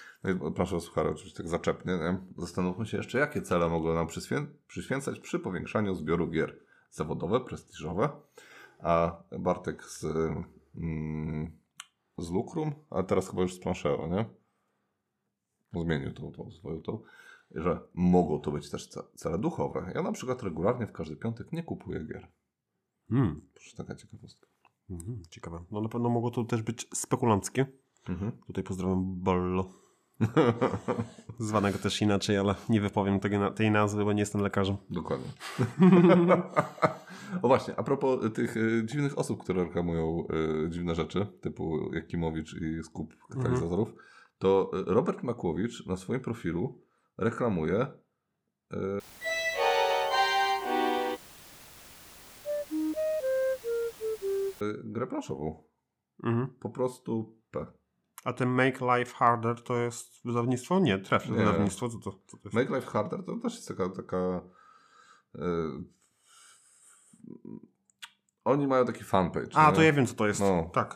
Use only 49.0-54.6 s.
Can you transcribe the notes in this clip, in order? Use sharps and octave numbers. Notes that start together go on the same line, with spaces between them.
E5 B6
G4 A4 A#4 C#5 D#5 F#5
G4 G5 A#5 C6 G6
B3 D#4 F#4 G4
D5
D#4
D#5
C5
A#4
A4
G4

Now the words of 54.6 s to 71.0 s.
grę planszową. Mhm. Po prostu P. A ten Make Life Harder to jest wydawnictwo? Nie, tref Nie. wydawnictwo. Co to, co to jest? Make Life Harder to też jest taka... taka y, oni mają taki fanpage. A, nie? to ja wiem, co to jest. No, Tak.